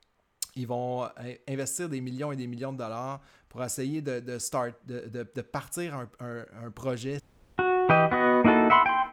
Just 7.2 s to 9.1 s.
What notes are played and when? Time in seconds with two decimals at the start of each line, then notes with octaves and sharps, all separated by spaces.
7.59 F#4
7.89 E3 G4 D#5
8.11 B3 F#4 D#5
8.44 A#3 D#4 E4 F#4 A4
8.70 E5 F#5 B5 C6
8.86 G5 C6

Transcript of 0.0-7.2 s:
ils vont investir des millions et des millions de dollars pour essayer de, partir un projet.